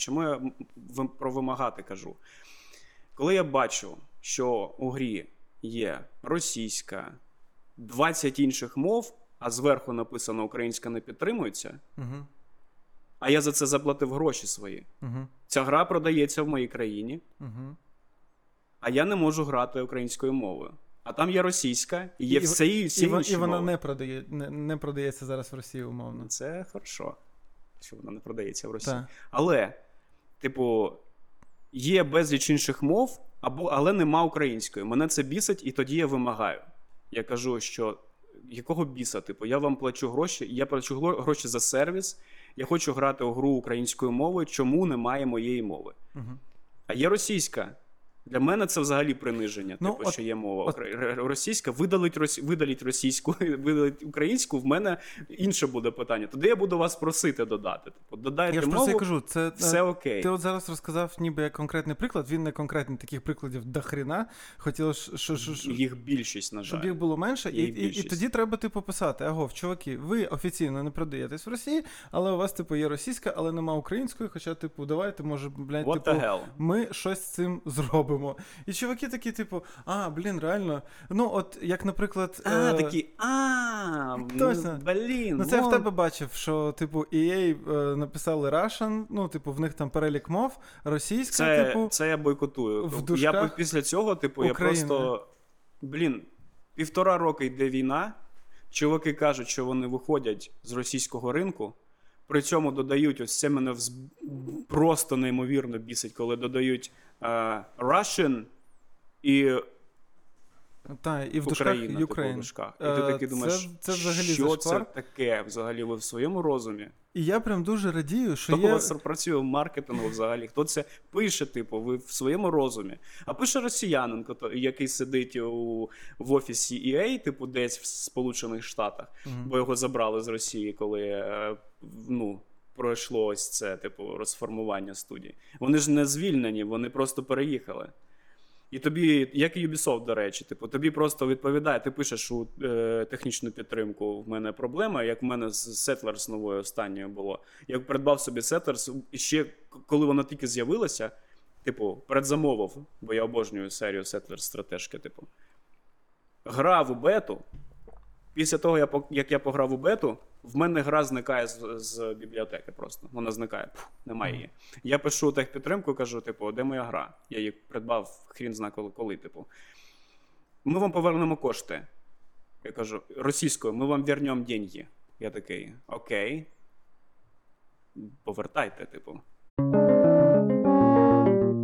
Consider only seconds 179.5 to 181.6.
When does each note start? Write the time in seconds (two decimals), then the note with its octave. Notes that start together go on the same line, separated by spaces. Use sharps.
179.59 C#3
179.73 G#3 D4
179.89 C4
180.04 E3
180.20 C#3
180.34 G#3
180.50 C4
180.65 G3 C#4
180.81 A#2
180.96 A#3
181.11 A#2
181.26 G3
181.41 A#2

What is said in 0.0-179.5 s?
Чому я про вимагати кажу? Коли я бачу, що у грі є російська, 20 інших мов, а зверху написано українська не підтримується, Угу, а я за це заплатив гроші свої. угу, Ця гра продається в моїй країні, угу. а я не можу грати українською мовою. А там є російська, і є І- все і всі І, інші і вона мови. не, продає, не, не продається зараз в Росії, умовно. Це хорошо, що вона не продається в Росії. Так. Але, типу, є безліч інших мов, або, але нема української. Мене це бісить, і тоді я вимагаю. Я кажу, що якого біса? Типу, я вам плачу гроші, я плачу гроші за сервіс, я хочу грати у гру українською мовою, чому немає моєї мови? Угу. А є російська. Для мене це взагалі приниження, Ну, типу, от- що є мова от- російська, видалить, рос... видаліть російську, видалить українську, в мене інше буде питання. Тоді я буду вас просити додати. Типу, додайте Я ж про мову, це кажу, це все окей. Ти от зараз розказав ніби як конкретний приклад, він не конкретний, таких прикладів до хрена. Хотілося, що, що, що, Їх більшість, на жаль. щоб їх було менше, і, і, і, тоді треба типу писати: агов, чуваки, ви офіційно не продаєтесь в Росії, але у вас, типу, є російська, але нема української. Хоча, типу, давайте, може, блядь, What типу, ми щось з цим зробимо. І чуваки такі, типу, а, блін, реально. Ну, от як, наприклад. А, е, такі, а, Точно. ну, блін. Ну, це я в тебе бачив, що, типу, EA е, написали Russian, ну, типу, в них там перелік мов, російська, Це, типу. це я бойкотую. в я дужках по- після цього, типу, Україна. я просто. Блін, півтора роки йде війна. Чуваки кажуть, що вони виходять з російського ринку. При цьому додають, ось це мене вз... просто неймовірно бісить, коли додають Russian і Та, і в Україна, типу, в Ukraine. дужках. І Е, ти такий це- думаєш, це взагалі що зашквар. це таке взагалі ви в своєму розумі? І я прям дуже радію, що Хто у є. вас працює в маркетингу взагалі? Хто це пише, типу, ви в своєму розумі? А пише росіянин, який сидить у, в офісі EA, типу, десь в Сполучених Штатах, Мгм. бо його забрали з Росії, коли е, ну, пройшло ось це, типу, розформування студії. Вони ж не звільнені, вони просто переїхали. І тобі, як і Ubisoft, до речі, типу, тобі просто відповідає, ти пишеш у е, технічну підтримку. В мене проблема, як в мене з Settlers новою останньою було. Я придбав собі Settlers, і ще коли вона тільки з'явилася, типу, передзамовив, бо я обожнюю серію Settlers стратежки, типу. Грав у бету. Після того, як я пограв у бету, в мене гра зникає з, з бібліотеки просто. Вона зникає. Пф, немає її. Я пишу техпідтримку, кажу, типу, де моя гра? Я її придбав хрін зна коли, коли, типу. Ми вам повернемо кошти. Я кажу, російською, ми вам вернемо деньги. Я такий, окей. Повертайте, типу.